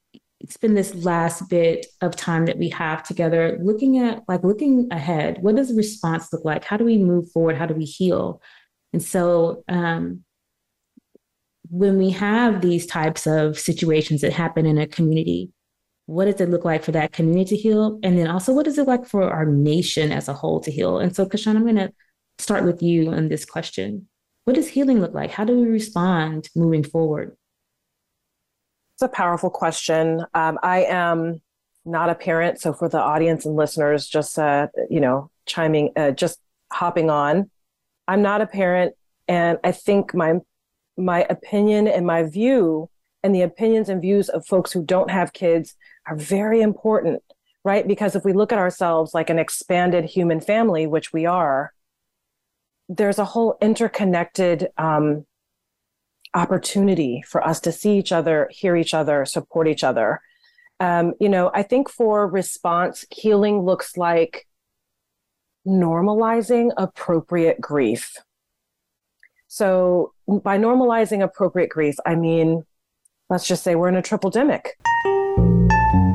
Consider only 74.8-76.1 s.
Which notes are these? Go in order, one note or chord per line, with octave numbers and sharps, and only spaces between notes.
A#5
G4
A#1
A5
F#2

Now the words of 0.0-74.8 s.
spend this last bit of time that we have together looking at like looking ahead. What does the response look like? How do we move forward? How do we heal? And so um, when we have these types of situations that happen in a community what does it look like for that community to heal? And then also, what does it like for our nation as a whole to heal? And so, Kashan, I'm going to start with you on this question. What does healing look like? How do we respond moving forward? It's a powerful question. Um, I am not a parent, so for the audience and listeners, just uh, you know, chiming, uh, just hopping on. I'm not a parent, and I think my my opinion and my view and the opinions and views of folks who don't have kids are very important, right? Because if we look at ourselves like an expanded human family, which we are, there's a whole interconnected um, opportunity for us to see each other, hear each other, support each other. Um, you know, I think for response, healing looks like normalizing appropriate grief. So, by normalizing appropriate grief, I mean, let's just say we're in a triple demic.